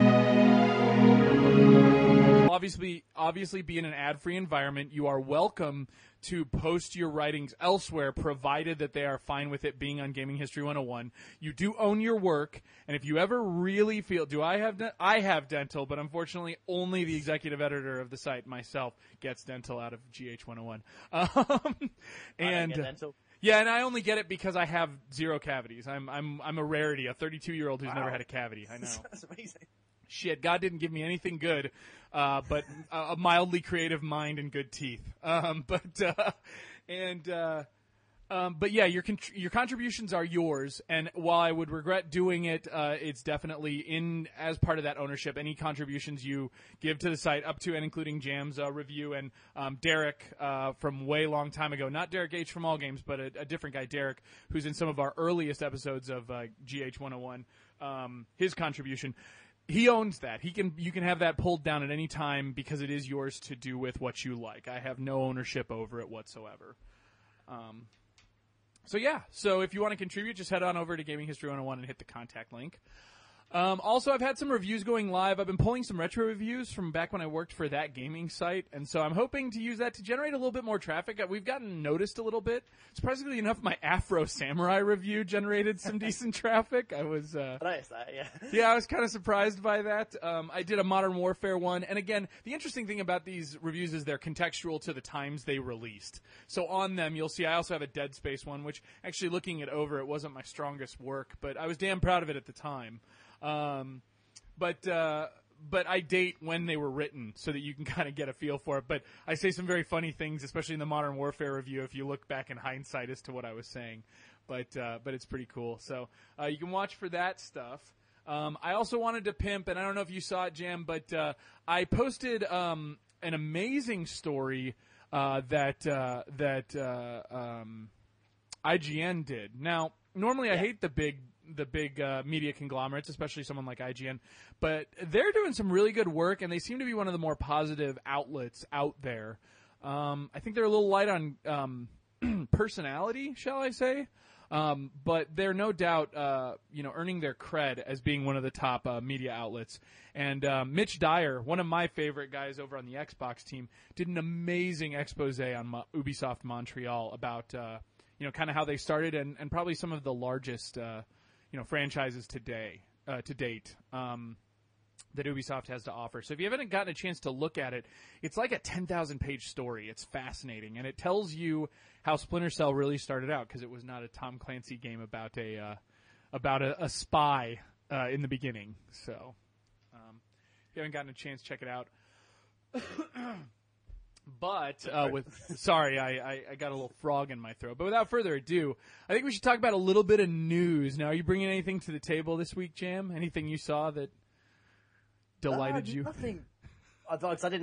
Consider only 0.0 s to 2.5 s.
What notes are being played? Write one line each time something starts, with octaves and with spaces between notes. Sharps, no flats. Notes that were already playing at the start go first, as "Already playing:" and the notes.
Already playing: B2 G#3 B3 D#5
F5
A#4
D#2 C#3 G#3 C#4 G#4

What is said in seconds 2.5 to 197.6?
obviously obviously be in an ad free environment. You are welcome to post your writings elsewhere, provided that they are fine with it being on Gaming History 101. You do own your work, and if you ever really feel, do I have de- I have dental, but unfortunately, only the executive editor of the site myself gets dental out of GH 101. Um, and yeah, and I only get it because I have zero cavities. I'm I'm I'm a rarity, a 32 year old who's never had a cavity. I know. That's amazing. Shit, God didn't give me anything good, uh, but a, a mildly creative mind and good teeth. Um, but uh, and uh, um, but yeah, your con- your contributions are yours, and while I would regret doing it, uh, it's definitely in as part of that ownership. Any contributions you give to the site, up to and including Jam's uh, review, and um, Derek uh, from way long time ago, not Derek H from All Games, but a, a different guy, Derek, who's in some of our earliest episodes of uh, GH 101. Um, his contribution. He owns that. He can you can have that pulled down at any time because it is yours to do with what you like. I have no ownership over it whatsoever. Um, so yeah, so if you want to contribute, just head on over to Gaming History 101 and hit the contact link. Um, also, I've had some reviews going live. I've been pulling some retro reviews from back when I worked for that gaming site, and so I'm hoping to use that to generate a little bit more traffic. We've gotten noticed a little bit. Surprisingly enough, my Afro Samurai review generated some decent traffic. I was uh, I noticed that. Yeah. yeah, I was kind of surprised by that. Um, I did a Modern Warfare one, and again, the interesting thing about these reviews is they're contextual to the times they released. So on them, you'll see I also have a Dead Space one, which actually looking it over, it wasn't my strongest work, but I was damn proud of it at the time. Um, but uh, but I date when they were written so that you can kind of get a feel for it. But I say some very funny things, especially in the Modern Warfare review, if you look back in hindsight as to what I was saying. But uh, but it's pretty cool. So uh, you can watch for that stuff. Um, I also wanted to pimp, and I don't know if you saw it, Jam, but uh, I posted um, an amazing story uh, that uh, that uh, um, IGN did. Now, normally I hate the big the big uh, media conglomerates, especially someone like IGN, but they're doing some really good work, and they seem to be one of the more positive outlets out there. Um, I think they're a little light on um, personality, shall I say? Um, but they're no doubt, uh, you know, earning their cred as being one of the top uh, media outlets. And uh, Mitch Dyer, one of my favorite guys over on the Xbox team, did an amazing expose on Mo- Ubisoft Montreal about, uh, you know, kind of how they started and, and probably some of the largest, uh, you know, franchises today uh, to date. Um, that Ubisoft has to offer. So if you haven't gotten a chance to look at it, it's like a 10,000 page story. It's fascinating and it tells you how Splinter Cell really started out because it was not a Tom Clancy game about a uh, about a, a spy uh, in the beginning. So um, if you haven't gotten a chance, check it out. But uh, with sorry, I, I, I got a little frog in my throat. But without further ado, I think we should talk about a little bit of news. Now, are you bringing anything to the table this week, Jam? Anything you saw that delighted Uh, you? Nothing. I, thought- 'cause I didn't